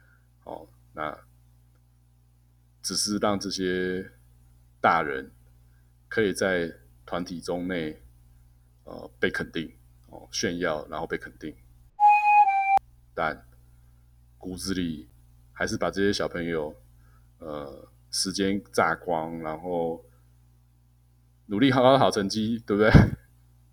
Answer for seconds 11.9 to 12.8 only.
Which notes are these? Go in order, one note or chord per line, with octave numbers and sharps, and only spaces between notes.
G#5
G5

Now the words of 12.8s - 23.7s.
但骨子里还是把这些小朋友呃时间榨光，然后努力考好好成绩，对不对？